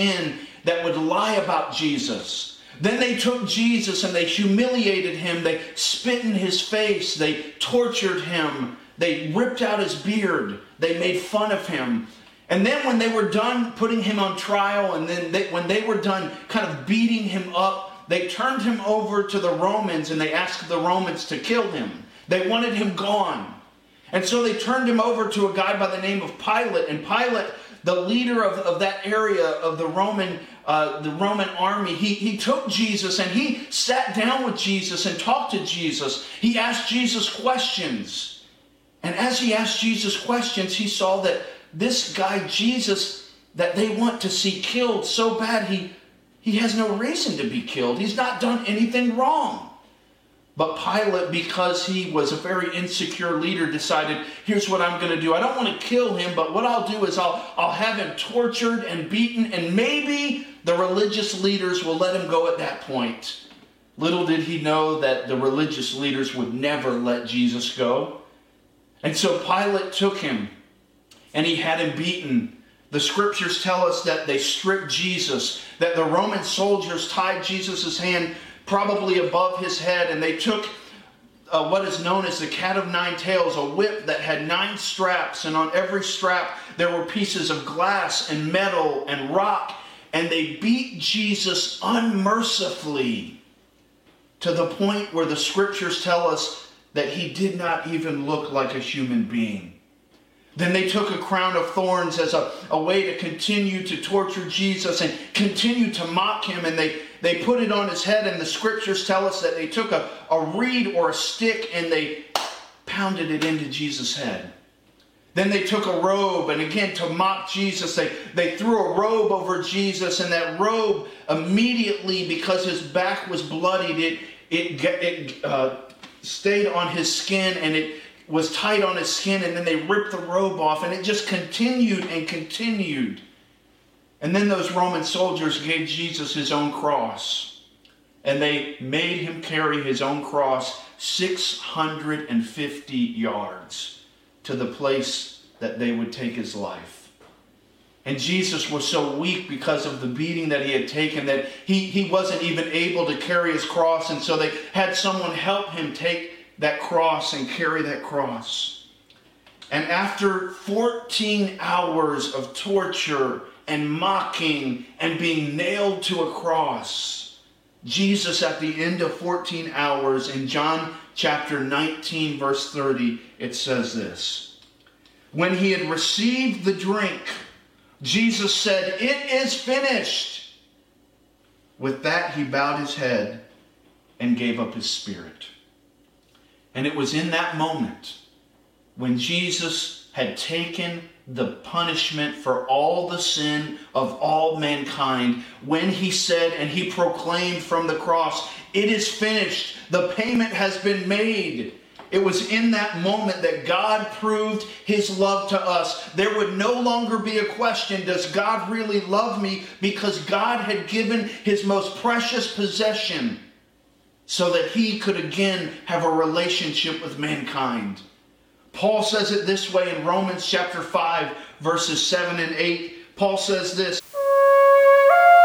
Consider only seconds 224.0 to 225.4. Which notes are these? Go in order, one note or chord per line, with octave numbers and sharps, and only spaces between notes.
C#5
F5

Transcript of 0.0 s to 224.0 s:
in that would lie about Jesus. Then they took Jesus and they humiliated him, they spit in his face, they tortured him, they ripped out his beard. They made fun of him. And then when they were done putting him on trial, and then they, when they were done kind of beating him up, they turned him over to the Romans and they asked the Romans to kill him. They wanted him gone. And so they turned him over to a guy by the name of Pilate. And Pilate, the leader of, of that area of the Roman, uh, the Roman army, he, he took Jesus and he sat down with Jesus and talked to Jesus. He asked Jesus questions. And as he asked Jesus questions, he saw that this guy, Jesus, that they want to see killed so bad, he, he has no reason to be killed. He's not done anything wrong. But Pilate, because he was a very insecure leader, decided, here's what I'm going to do. I don't want to kill him, but what I'll do is I'll, I'll have him tortured and beaten, and maybe the religious leaders will let him go at that point. Little did he know that the religious leaders would never let Jesus go. And so Pilate took him and he had him beaten. The scriptures tell us that they stripped Jesus, that the Roman soldiers tied Jesus' hand probably above his head, and they took uh, what is known as the cat of nine tails, a whip that had nine straps, and on every strap there were pieces of glass and metal and rock, and they beat Jesus unmercifully to the point where the scriptures tell us that he did not even look like a human being. Then they took a crown of thorns as a, a way to continue to torture Jesus and continue to mock him. And they, they put it on his head. And the scriptures tell us that they took a, a reed or a stick and they pounded it into Jesus' head. Then they took a robe, and again, to mock Jesus, they, they threw a robe over Jesus, and that robe immediately, because his back was bloodied, it, it, it uh, stayed on his skin and it was tight on his skin, and then they ripped the robe off, and it just continued and continued. And then those Roman soldiers gave Jesus his own cross, and they made him carry his own cross 650 yards to the place that they would take his life. And Jesus was so weak because of the beating that he had taken that he, he wasn't even able to carry his cross. And so they had someone help him take that cross and carry that cross. And after 14 hours of torture and mocking and being nailed to a cross, Jesus, at the end of 14 hours, in John chapter 19, verse 30, it says this When he had received the drink, Jesus said, It is finished. With that, he bowed his head and gave up his spirit. And it was in that moment when Jesus had taken the punishment for all the sin of all mankind, when he said and he proclaimed from the cross, It is finished, the payment has been made. It was in that moment that God proved his love to us. There would no longer be a question Does God really love me? Because God had given his most precious possession so that he could again have a relationship with mankind. Paul says it this way in Romans chapter 5, verses 7 and 8. Paul says this